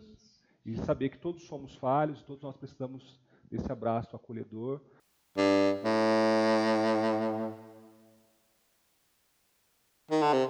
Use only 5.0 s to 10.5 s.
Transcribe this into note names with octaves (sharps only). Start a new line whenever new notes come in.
G2
A2
D#3
D3
C3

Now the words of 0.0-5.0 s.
Isso. E saber que todos somos falhos, todos nós precisamos desse abraço acolhedor,